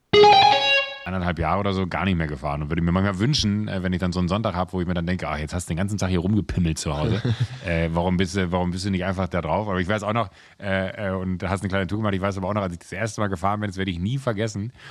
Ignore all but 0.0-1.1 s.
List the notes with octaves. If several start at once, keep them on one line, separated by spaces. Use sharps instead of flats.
G#4
G#5
G5
G#5
C#5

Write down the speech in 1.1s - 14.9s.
eineinhalb Jahre oder so gar nicht mehr gefahren und würde mir manchmal wünschen, äh, wenn ich dann so einen Sonntag habe, wo ich mir dann denke, ach, jetzt hast du den ganzen Tag hier rumgepimmelt zu Hause. äh, warum, bist du, warum bist du nicht einfach da drauf? Aber ich weiß auch noch, äh, äh und hast eine kleine Tour gemacht, ich weiß aber auch noch, als ich das erste Mal gefahren bin, das werde ich nie vergessen,